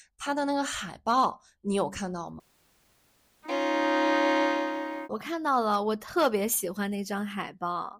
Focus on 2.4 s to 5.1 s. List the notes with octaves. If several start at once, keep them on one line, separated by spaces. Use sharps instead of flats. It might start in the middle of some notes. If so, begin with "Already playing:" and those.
C#4 D#4 F4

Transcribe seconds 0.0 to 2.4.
他的那个海报你有看到吗？